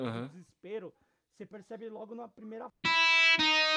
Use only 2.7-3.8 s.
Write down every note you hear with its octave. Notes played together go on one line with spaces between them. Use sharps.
E4
D#4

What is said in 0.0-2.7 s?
Aham. desespero. Você percebe logo na primeira